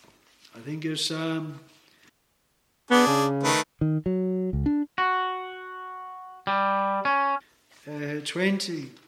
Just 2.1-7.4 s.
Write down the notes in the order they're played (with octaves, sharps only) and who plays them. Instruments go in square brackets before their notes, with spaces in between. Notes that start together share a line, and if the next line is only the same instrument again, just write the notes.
[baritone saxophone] B3 [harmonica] D4 G#4
[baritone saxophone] C#3
[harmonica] D#3 A3 B4
[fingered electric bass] D#3
F#3
C#2
D4
[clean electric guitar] F#4
G3
C#4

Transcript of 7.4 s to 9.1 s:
uh, 20,